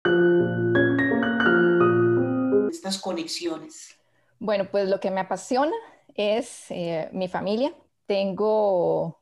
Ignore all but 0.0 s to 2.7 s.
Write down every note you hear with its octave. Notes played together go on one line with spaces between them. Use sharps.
F3 F#6
A#2
C#4 G#6
A#6
A#3
F#6
F#6
F3 F6
A#2 D#6
C4
G#3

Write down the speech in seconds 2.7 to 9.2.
estas conexiones. Bueno, pues lo que me apasiona es eh, mi familia, tengo